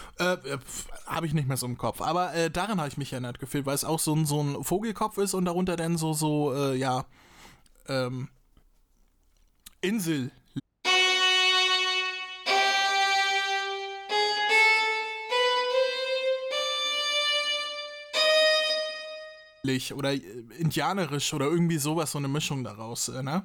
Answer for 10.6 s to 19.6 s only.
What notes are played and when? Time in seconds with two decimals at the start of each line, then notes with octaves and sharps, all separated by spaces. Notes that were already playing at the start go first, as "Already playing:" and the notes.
10.85 F#4
12.46 G4
14.09 G#4
14.49 A4
15.29 B4
15.70 C5
16.51 D5
18.14 D#5